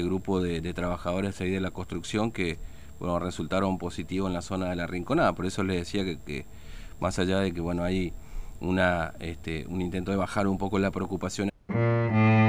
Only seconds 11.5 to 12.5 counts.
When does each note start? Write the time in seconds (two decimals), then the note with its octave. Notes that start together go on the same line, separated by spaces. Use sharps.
11.71 A#2
12.12 A2